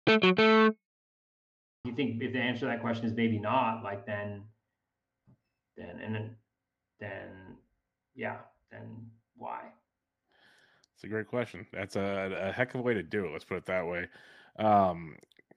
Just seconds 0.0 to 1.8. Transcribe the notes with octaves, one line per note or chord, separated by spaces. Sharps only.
A3
F#3
A3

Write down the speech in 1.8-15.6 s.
you think if the answer to that question is maybe not, like then, then and then, then yeah, then why? It's a great question. That's a, a heck of a way to do it. Let's put it that way. Um,